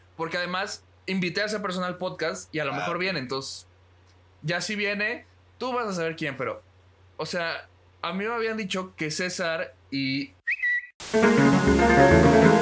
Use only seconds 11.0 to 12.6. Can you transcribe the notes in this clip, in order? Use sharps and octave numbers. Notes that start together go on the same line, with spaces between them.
A3
G#3 A#3
C#3
G#3
F#3
C#2 G#3
F3
A#3
F3
C#3 F#3
E2 A3
C#3 A#3
A3
E3 G#3